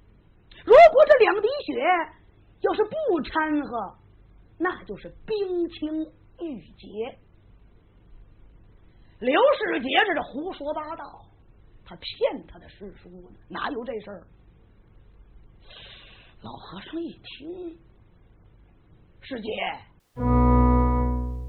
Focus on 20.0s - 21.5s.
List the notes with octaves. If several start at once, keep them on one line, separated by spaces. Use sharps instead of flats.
B1 B3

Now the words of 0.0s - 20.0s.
如果这两滴血要是不掺和，那就是冰清玉洁。刘世杰这是胡说八道，他骗他的师叔呢，哪有这事儿？老和尚一听，师姐，